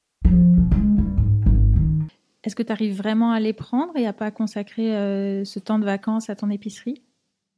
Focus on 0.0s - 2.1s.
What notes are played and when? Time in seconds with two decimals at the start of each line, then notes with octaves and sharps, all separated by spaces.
0.25 F3
0.57 B2
0.71 G#3
0.98 G2
1.18 G#2
1.46 G#1
1.76 D#3